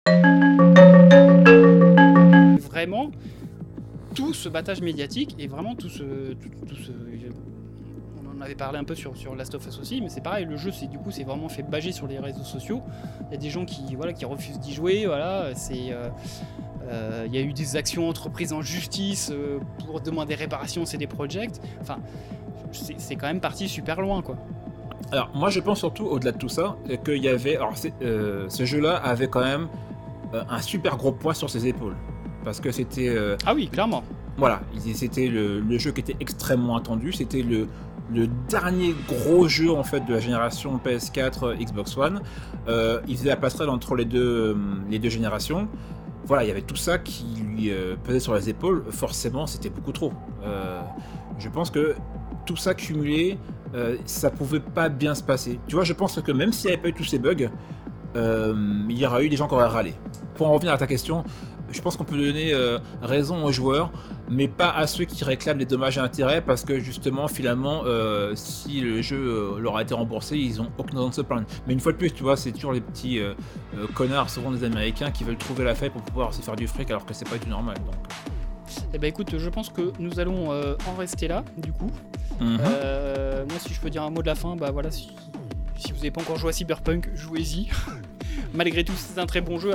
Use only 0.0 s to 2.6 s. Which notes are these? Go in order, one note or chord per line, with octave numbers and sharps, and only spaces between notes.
F3 D#5
C#4
C#4
F3
F3 C#5
F3
C#4 C#5
F3
C#4 A#4
F3
F3
C#4
F3
C#4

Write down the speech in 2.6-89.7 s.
vraiment tout ce battage médiatique et vraiment tout ce, tout, ce on en avait parlé un peu sur, sur Last of Us aussi, mais c'est pareil, le jeu, c'est du coup, c'est vraiment fait bager sur les réseaux sociaux. Il y a des gens qui, voilà, qui refusent d'y jouer, voilà, c'est, euh, il y a eu des actions entreprises en justice euh, pour demander réparation, c'est des projects. Enfin, c'est quand même parti super loin, quoi. Alors, moi, je pense surtout, au-delà de tout ça, qu'il y avait. Alors, euh, ce jeu-là avait quand même un super gros poids sur ses épaules. Parce que c'était. ah oui, clairement. Voilà, c'était le, jeu qui était extrêmement attendu. C'était le, le dernier gros jeu en fait de la génération PS4 Xbox One. il faisait la passerelle entre les deux, les deux générations voilà, il y avait tout ça qui lui euh, pesait sur les épaules. Forcément, c'était beaucoup trop. Euh, je pense que tout ça cumulé, euh, ça pouvait pas bien se passer. Tu vois, je pense que même s'il n'y avait pas eu tous ces bugs, il y aura eu des gens qui auraient râlé. Pour en revenir à ta question, je pense qu'on peut donner euh, raison aux joueurs, mais pas à ceux qui réclament les dommages et intérêts, parce que justement, finalement, euh, si le jeu euh, leur a été remboursé, ils ont aucune raison de se plaindre. Mais une fois de plus, tu vois, c'est toujours les petits connards, souvent des Américains, qui veulent trouver la faille pour pouvoir se faire du fric, alors que c'est pas du normal. Donc. Eh ben écoute, je pense que nous allons en rester là, du coup. Mhm. Moi, si je peux dire un mot de la fin, bah voilà, si, si vous n'avez pas encore joué à Cyberpunk, jouez-y. Malgré tout, c'est un très bon jeu.